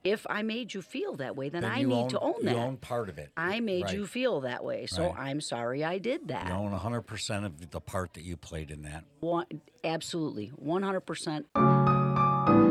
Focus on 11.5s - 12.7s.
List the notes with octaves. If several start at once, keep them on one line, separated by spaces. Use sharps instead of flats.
C#3 F#3 A3 C#4 D6
D#6
D6
A2 E3 G3 B3 D4 D#6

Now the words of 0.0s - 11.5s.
if I made you feel that way, then, Then I need own, to own that. You own part of it. I made Right. you feel that way, so Right. I'm sorry I did that. You own 100% of the part that you played in that. One, absolutely, 100%